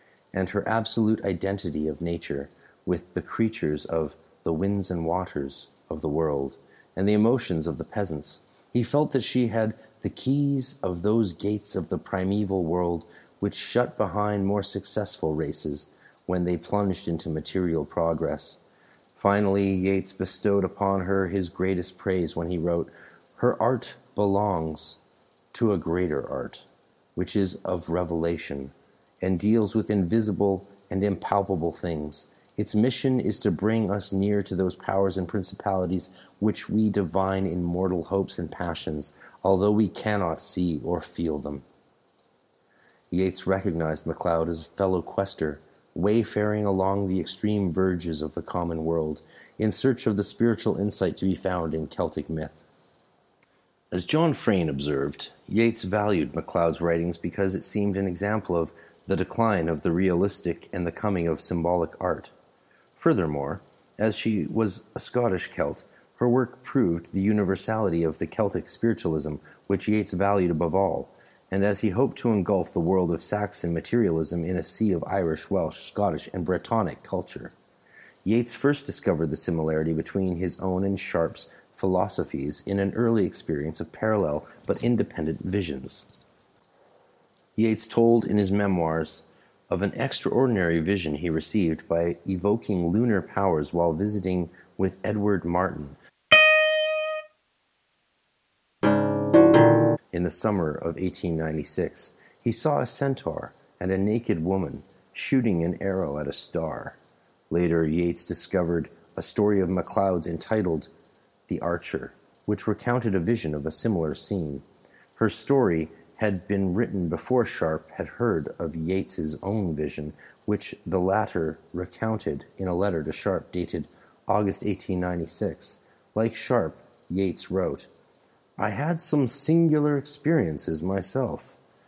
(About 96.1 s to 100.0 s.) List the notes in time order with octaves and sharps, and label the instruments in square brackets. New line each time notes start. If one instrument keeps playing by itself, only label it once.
[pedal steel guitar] D#5
[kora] G#2 C#3 D4
[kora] F3 F#4 [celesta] E4 D5
[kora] A#2 D3 D#3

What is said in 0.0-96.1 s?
and her absolute identity of nature with the creatures of the winds and waters of the world, and the emotions of the peasants he felt that she had the keys of those gates of the primeval world which shut behind more successful races when they plunged into material progress. Finally, Yeats bestowed upon her his greatest praise when he wrote, Her art belongs to a greater art, which is of revelation, and deals with invisible and impalpable things its mission is to bring us near to those powers and principalities which we divine in mortal hopes and passions, although we cannot see or feel them. Yeats recognized Macleod as a fellow quester, wayfaring along the extreme verges of the common world, in search of the spiritual insight to be found in Celtic myth. As John Frayne observed, Yeats valued Macleod's writings because it seemed an example of the decline of the realistic and the coming of symbolic art. Furthermore, as she was a Scottish Celt, her work proved the universality of the Celtic spiritualism which Yeats valued above all, and as he hoped to engulf the world of Saxon materialism in a sea of Irish, Welsh, Scottish, and Bretonic culture. Yeats first discovered the similarity between his own and Sharp's philosophies in an early experience of parallel but independent visions. Yeats told in his memoirs of an extraordinary vision he received by evoking lunar powers while visiting with Edward Martyn